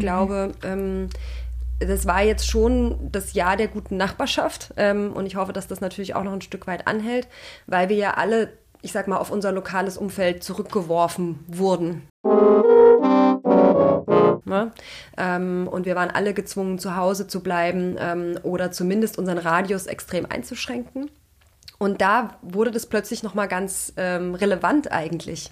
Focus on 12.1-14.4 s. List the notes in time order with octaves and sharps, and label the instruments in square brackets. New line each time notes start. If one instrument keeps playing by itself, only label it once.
[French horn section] G#3 A3 C4 G4 G#4
B3 G#4 A#4
G3 C4 D4
F#3 G3 A3 B3 C#4
E2 G2 C#3 E3 C#5
A#2 D3 F3 G#3 G#4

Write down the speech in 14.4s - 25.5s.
Ne? Ähm, und wir waren alle gezwungen, zu Hause zu bleiben ähm, oder zumindest unseren Radius extrem einzuschränken. Und da wurde das plötzlich nochmal ganz ähm, relevant eigentlich.